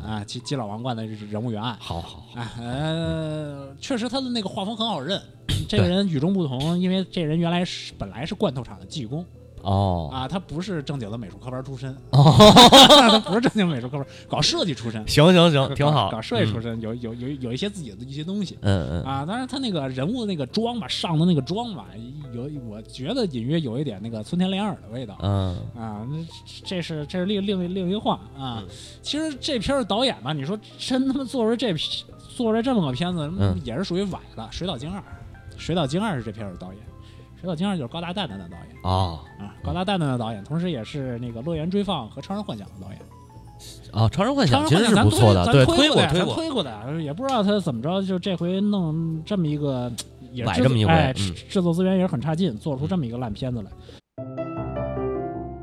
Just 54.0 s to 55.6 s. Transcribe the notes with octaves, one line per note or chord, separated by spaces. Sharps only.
C3 E5
E3 E5
C2 E5
C2 D5
C3 G4
E3 F4
C2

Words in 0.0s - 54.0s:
啊，基基佬王冠的人物原案。好好呃，确实他的那个画风很好认，这个人与众不同，因为这人原来是本来是罐头厂的技工哦啊，他不是正经的美术科班出身，哦，他不是正经美术科班，搞设计出身，行行行，挺好，搞搞设计出身，有有有有一些自己的一些东西。嗯，嗯嗯，啊，当然他那个人物那个妆吧，上的那个妆吧，有我觉得隐约有一点那个村田莲耳的味道。嗯啊，那这是这是另另另一话啊。嗯其实这片儿导演吧，你说真他妈做出这做出来这么个片子，嗯也是属于崴了。《水岛精二》，《水岛精二》是这片儿的导演，《水岛精二》就是高达蛋蛋的导演哦啊，高达蛋蛋的导演，同时也是那个《乐园追放》和《超人幻想》的导演。哦，超人幻想其实是不错的，对，咱推的，推推过，咱推过的，也不知道他怎么着，就这回弄这么一个，也这么一回制制作资源也是很差劲，做出这么一个烂片子来。